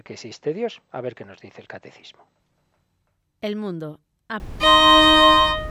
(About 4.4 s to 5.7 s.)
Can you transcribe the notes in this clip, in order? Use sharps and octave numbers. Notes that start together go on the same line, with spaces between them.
D#4 D#5 C6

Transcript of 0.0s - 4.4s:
que existe Dios. A ver qué nos dice el Catecismo. El mundo a